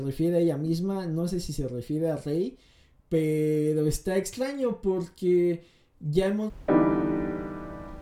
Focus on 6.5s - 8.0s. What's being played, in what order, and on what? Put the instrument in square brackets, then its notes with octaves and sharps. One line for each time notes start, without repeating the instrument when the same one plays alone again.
[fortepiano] D3 E3 G3 B3 D#4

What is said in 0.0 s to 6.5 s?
refiere a ella misma, no sé si se refiere a Rey, pero está extraño porque ya hemos